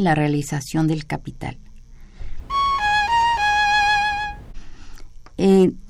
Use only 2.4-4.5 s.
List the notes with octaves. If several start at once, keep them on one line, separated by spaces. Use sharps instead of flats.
C#6
G#5
A#5
G#5